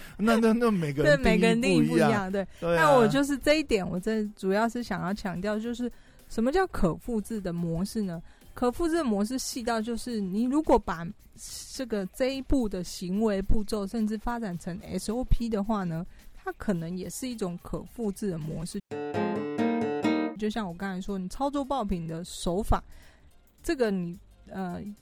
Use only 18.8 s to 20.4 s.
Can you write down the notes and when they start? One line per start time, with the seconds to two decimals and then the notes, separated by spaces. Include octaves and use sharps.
18.91 D3
19.14 F3 G#3 C4
19.35 D3
19.58 G3 A#3 D#4
19.81 D3
20.03 G3 A#3 D#4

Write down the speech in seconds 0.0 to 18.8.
那那那每个对人每个人定义不一样，对。那我就是这一点，我这主要是想要强调，就是什么叫可复制的模式呢？可复制的模式细到就是，你如果把 这个这一步的行为步骤，甚至发展成 SOP 的话呢，它可能也是一种可复制的模式。